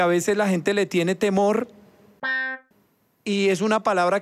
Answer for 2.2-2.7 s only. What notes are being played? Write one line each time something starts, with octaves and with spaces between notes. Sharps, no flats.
C4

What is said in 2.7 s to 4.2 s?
y es una palabra